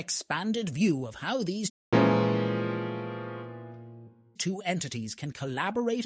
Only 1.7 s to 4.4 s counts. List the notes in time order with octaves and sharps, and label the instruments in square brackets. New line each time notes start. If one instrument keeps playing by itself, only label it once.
[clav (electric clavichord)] A#2 [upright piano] E3 B3 C5 [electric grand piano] F3 G#3 C#4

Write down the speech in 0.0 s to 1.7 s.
expanded view of how these